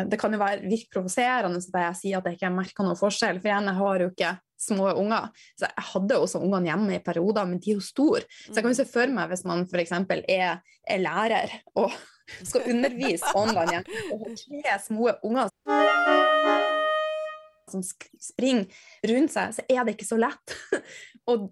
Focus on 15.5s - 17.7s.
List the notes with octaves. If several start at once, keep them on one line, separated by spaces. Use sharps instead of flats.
D4 G#4
D#5
F5
D4 F#4 D#5
D4 F4 G#4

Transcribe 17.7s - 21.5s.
som springer rundt seg, så er det ikke så lett. Og